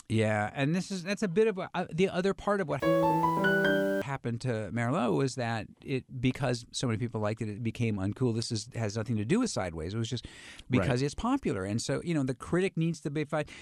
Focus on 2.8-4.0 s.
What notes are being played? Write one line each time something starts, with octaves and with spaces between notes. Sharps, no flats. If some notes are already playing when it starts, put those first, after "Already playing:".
E3 C#5
A5
E3
B5
G3
F#6
D4 G6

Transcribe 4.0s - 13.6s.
happened to Merlot was that it because so many people liked it, it became uncool. This is has nothing to do with Sideways. It was just because it's popular, and so you know the critic needs to be fight.